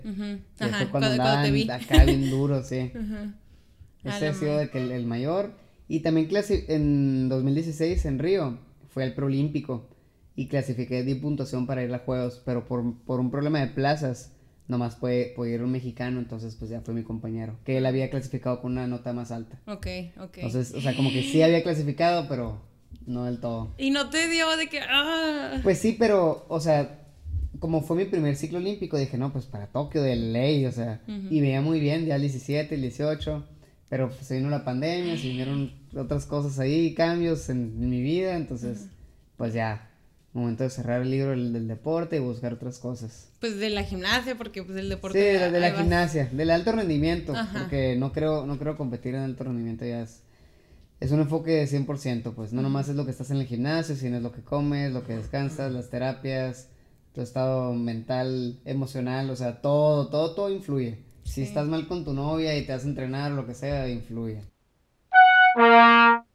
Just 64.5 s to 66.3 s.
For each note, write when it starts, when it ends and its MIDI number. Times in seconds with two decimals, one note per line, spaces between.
65.14 65.49 78
65.57 66.13 58